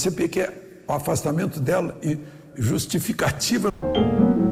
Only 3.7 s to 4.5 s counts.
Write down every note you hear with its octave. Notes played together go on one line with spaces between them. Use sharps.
D#2 C5
E1 A#3 G#4 A4 F5 G7
F#3 A#3 B3 C#4
A2 F#3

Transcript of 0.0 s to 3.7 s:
você vê que é o afastamento dela e justificativa